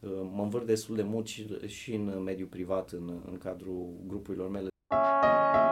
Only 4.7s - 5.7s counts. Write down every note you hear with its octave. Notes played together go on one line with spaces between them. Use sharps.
C#4 E5
D#5
E5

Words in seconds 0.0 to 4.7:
Mă învârt destul de mult și, și în mediul privat, în, în cadrul grupurilor mele